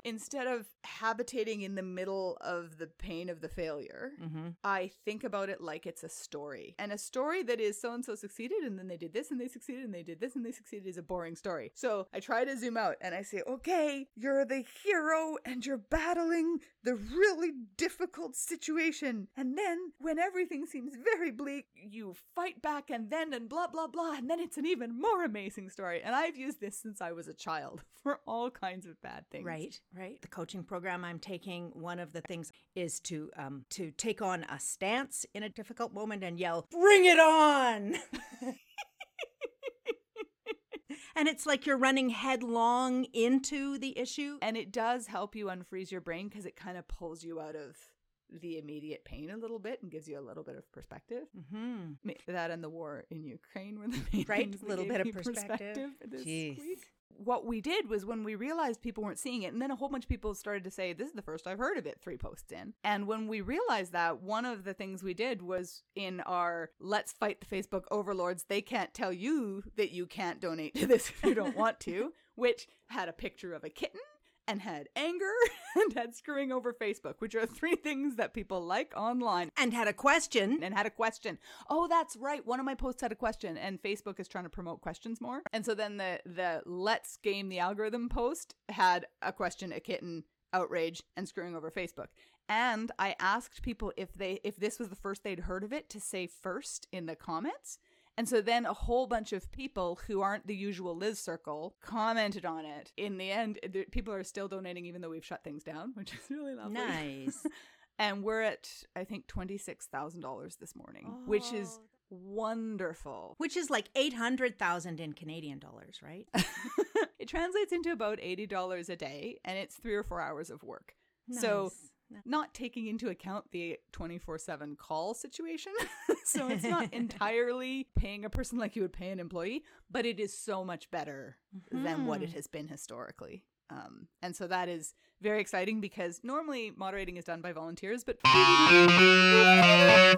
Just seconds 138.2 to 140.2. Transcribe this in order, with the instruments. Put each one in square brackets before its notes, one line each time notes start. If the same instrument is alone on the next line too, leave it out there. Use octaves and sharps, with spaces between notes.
[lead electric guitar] C3
[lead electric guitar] C#3 [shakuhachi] F#4
[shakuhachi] F4
D#4
[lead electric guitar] F3 [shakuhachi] F4
[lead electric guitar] F3
[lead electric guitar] F#3 [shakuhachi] F#4
[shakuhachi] A4
F#5
F5
[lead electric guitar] F3
[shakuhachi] D#5
C#5
[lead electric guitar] A3
F#3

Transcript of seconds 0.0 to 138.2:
Instead of habitating in the middle of the pain of the failure, mm-hmm. I think about it like it's a story. And a story that is so and so succeeded, and then they did this, and they succeeded, and they did this, and they succeeded is a boring story. So I try to zoom out and I say, okay, you're the hero and you're battling the really difficult situation. And then when everything seems very bleak, you fight back and then and blah, blah, blah. And then it's an even more amazing story. And I've used this since I was a child for all kinds of bad things. Right, right. The coaching program I'm taking, one of the things is to um to take on a stance in a difficult moment and yell, "Bring it on!" and it's like you're running headlong into the issue. And it does help you unfreeze your brain because it kind of pulls you out of the immediate pain a little bit and gives you a little bit of perspective. Mm-hmm. That and the war in Ukraine were the main Right, that little bit of me perspective. this Jeez. week. What we did was when we realized people weren't seeing it, and then a whole bunch of people started to say, This is the first I've heard of it, three posts in. And when we realized that, one of the things we did was in our Let's Fight the Facebook Overlords, they can't tell you that you can't donate to this if you don't want to, which had a picture of a kitten and had anger and had screwing over Facebook, which are three things that people like online And had a question. and had a question. Oh, that's right. One of my posts had a question, and Facebook is trying to promote questions more. And so then the the Let's Game the Algorithm post had a question, a kitten, outrage, and screwing over Facebook. And I asked people if they if this was the first they'd heard of it to say first in the comments. And so then a whole bunch of people who aren't the usual Liz circle commented on it. In the end, the- people are still donating even though we've shut things down, which is really lovely. Nice. And we're at, I think, $26,000 this morning, which is oh. wonderful. Which is like 800,000 in Canadian dollars, right? it translates into about $80 a day, and it's three or four hours of work. So, Nice. Not taking into account the 24 7 call situation. so, it's not entirely paying a person like you would pay an employee, but it is so much better than what it mm-hmm. has been historically. Um, and so that is very exciting because normally moderating is done by volunteers, but